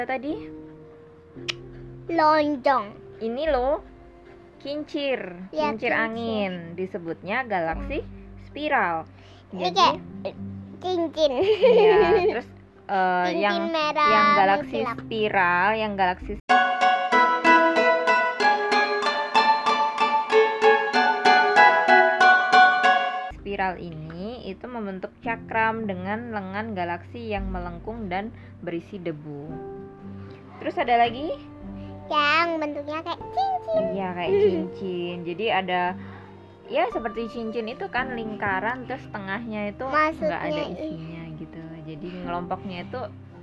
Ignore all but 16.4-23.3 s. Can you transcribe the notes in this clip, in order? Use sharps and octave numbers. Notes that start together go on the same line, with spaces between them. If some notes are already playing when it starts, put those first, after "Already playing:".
C#5 F#5 C#6
C#5 F#5 C#6
E4 B4 E5
E4 B4 E5
B4 E5 B5
B4 E5 B5
G#4 D5 G#5
G#4 D5 G#5
D5 A5 D6
D5 A5 D6
D5 A5 D6
D5 A5 D6
A4 C#5 G#5
A4 C#5 G#5
G#4 D5 F#5 A5
G#4 D5 F#5 A5
F#4 B4 E5 G#5
F#4 B4 E5 G#5
D5 F#5 C#6
D5 F#5 C#6
C#5 F#5 C#6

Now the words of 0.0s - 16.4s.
tadi? lonjong. Ini loh kincir, Ya, kincir kincir. angin disebutnya galaksi spiral. Ini Jadi kayak cincin. ya, terus eh, cincin yang merah yang galaksi mengkilap. spiral, yang galaksi